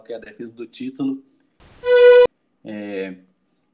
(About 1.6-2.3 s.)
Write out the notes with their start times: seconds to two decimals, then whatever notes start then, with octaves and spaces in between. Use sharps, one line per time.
1.82 B4